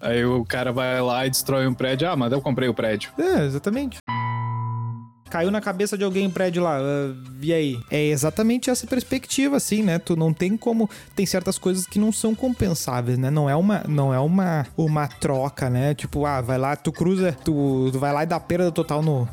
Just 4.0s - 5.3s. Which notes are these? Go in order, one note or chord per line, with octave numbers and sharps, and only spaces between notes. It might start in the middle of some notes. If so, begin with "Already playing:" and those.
A#2 B5